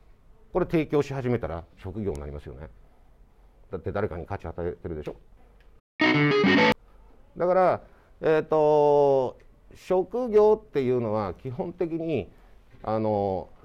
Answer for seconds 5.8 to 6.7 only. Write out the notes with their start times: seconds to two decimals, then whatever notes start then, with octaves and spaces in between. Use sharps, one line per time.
6.01 D#4 F4 F#4
6.14 D3
6.31 G#4
6.44 G3 C#4 F#4
6.57 A3 D4 B4 C#5 A5